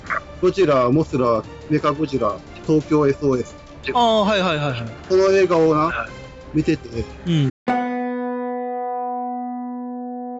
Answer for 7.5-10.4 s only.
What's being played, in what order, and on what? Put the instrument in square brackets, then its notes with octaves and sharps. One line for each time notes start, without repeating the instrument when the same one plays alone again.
[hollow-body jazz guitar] B3 F#5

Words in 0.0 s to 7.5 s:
ゴジラ、モスラ、メカゴジラ、東京 SOS。ああ、はいはいはいはい。その映画をな、見てて、うん。